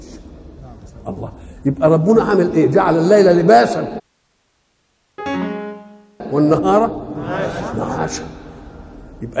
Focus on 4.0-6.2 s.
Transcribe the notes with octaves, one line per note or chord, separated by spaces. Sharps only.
G#4
C#4
F#3
G#3